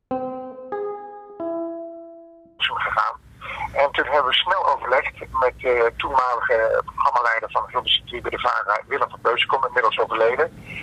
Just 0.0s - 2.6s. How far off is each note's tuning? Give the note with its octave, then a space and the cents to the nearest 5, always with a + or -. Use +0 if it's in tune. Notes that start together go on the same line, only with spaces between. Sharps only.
C4 -30
G#4 -20
E4 +20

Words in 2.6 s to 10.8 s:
gegaan. En toen hebben we snel overlegd met de toenmalige programmaleider van Hilversum 3 bij de VARA, Willem van Beuzenkom, inmiddels overleden.